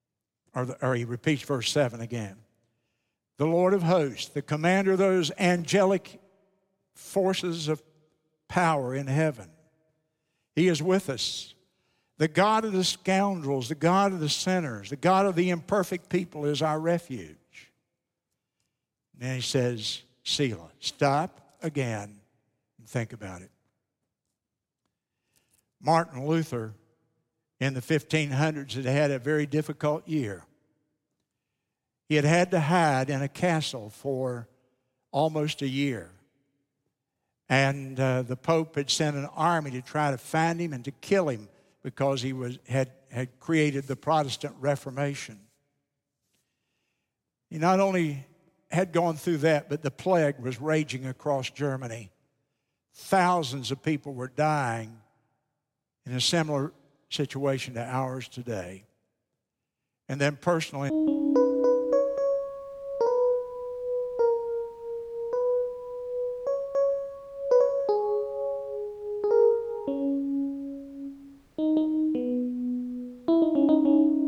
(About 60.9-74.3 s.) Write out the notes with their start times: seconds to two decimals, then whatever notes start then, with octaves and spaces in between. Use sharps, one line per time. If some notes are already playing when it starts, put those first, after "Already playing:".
Already playing: D#4
61.07 C#4
61.36 B4
61.64 B4
61.93 C#5
62.18 C#5
63.01 A#4
63.06 B4
64.19 A#4
65.33 B4
66.47 C#5
66.75 C#5
67.51 B4
67.60 C#5
67.89 G#4
69.24 G#4
69.31 A#4
69.88 C#4
71.58 D#4
71.77 D#4
72.15 B3
73.28 E4
73.42 D#4
73.55 C#4
73.69 D#4
73.85 C#4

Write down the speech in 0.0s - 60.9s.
or, the, or he repeats verse 7 again. The Lord of hosts, the commander of those angelic forces of power in heaven, he is with us. The God of the scoundrels, the God of the sinners, the God of the imperfect people is our refuge. And he says, Selah, stop again and think about it. Martin Luther in the 1500s had had a very difficult year. He had had to hide in a castle for almost a year. And uh, the Pope had sent an army to try to find him and to kill him because he was, had, had created the Protestant Reformation. He not only had gone through that, but the plague was raging across Germany. Thousands of people were dying in a similar situation to ours today. And then, personally,